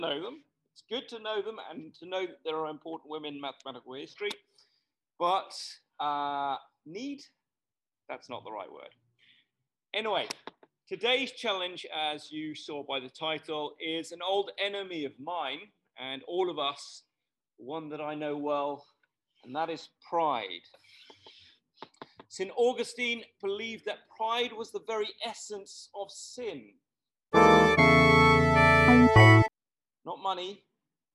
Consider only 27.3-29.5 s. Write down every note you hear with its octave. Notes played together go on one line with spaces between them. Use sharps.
D#2 E3 G#3 A#3 A4 D5 D6
E2 C#3 A4 E5 C#6 C7
D5
B3
A2 F#4 B5 C#7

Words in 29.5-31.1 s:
Not money,